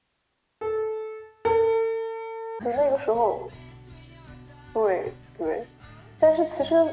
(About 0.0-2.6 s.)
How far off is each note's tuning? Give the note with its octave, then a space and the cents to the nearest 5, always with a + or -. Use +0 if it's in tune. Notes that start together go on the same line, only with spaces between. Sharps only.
A4 -15
A4 +40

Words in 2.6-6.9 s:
就那个时候，对对，但是其实